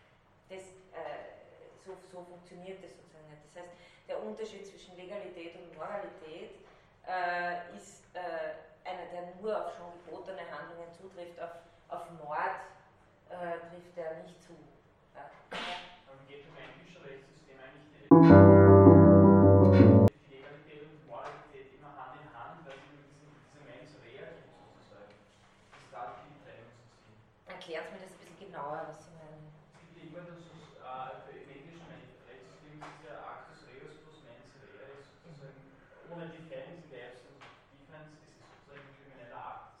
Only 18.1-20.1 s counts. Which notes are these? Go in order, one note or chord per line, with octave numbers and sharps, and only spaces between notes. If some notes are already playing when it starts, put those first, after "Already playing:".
E3
G2
G3
G2
E3
G2
G3
G2
F#3
A2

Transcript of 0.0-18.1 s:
Das, äh, so, so funktioniert das sozusagen nicht. Das heißt, der Unterschied zwischen Legalität und Moralität äh, ist äh, einer, der nur auf schon gebotene Handlungen zutrifft, auf, auf Mord äh, trifft er nicht zu. Ja. Aber geht im englischen Rechtssystem eigentlich